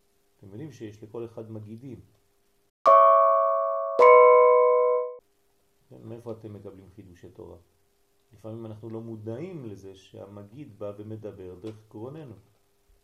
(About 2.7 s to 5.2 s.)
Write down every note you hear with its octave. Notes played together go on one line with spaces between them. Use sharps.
C#5 E5 C#6 D6
B4 D#5 B5 C6 C#7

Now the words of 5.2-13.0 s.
כן, מאיפה אתם מקבלים חידושי תורה? לפעמים אנחנו לא מודעים לזה שהמגיד בא ומדבר דרך קרוננו.